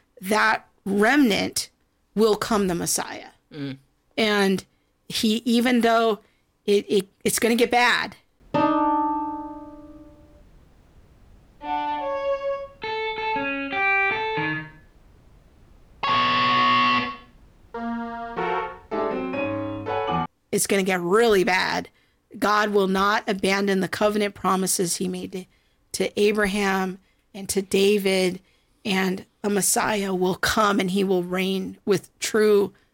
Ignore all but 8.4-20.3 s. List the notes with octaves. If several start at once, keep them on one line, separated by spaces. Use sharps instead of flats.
D4 D#4
D4 F#5
C#5
A4
A4
C#4
G4
A4
D#3
B3 C#5
A#3
F3 F#4 A4 A#4
G#3 D4 E4 G4 A4
F#3 C4
G#2 C#4 C#5 D#7
A4 B4 C#5 F#5 G#5
E2 F3 F#5 G#5 D6 F#7